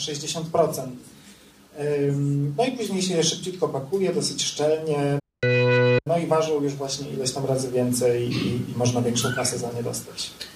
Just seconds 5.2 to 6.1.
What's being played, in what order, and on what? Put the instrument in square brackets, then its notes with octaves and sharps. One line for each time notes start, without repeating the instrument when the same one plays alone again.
[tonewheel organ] B2 B4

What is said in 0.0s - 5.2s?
o 60%. No i później się je szybciutko pakuje, dosyć szczelnie,